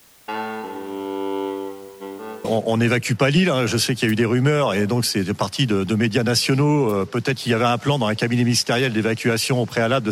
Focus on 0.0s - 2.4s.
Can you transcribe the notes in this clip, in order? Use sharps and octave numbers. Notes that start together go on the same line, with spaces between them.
A2
G2
G2
A2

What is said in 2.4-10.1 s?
on n'évacue pas l'île. Hein. Je sais qu'il y a eu des rumeurs et donc c'est parti de, de, médias nationaux. Euh, peut-être qu'il y avait un plan dans un cabinet ministériel d'évacuation au préalable de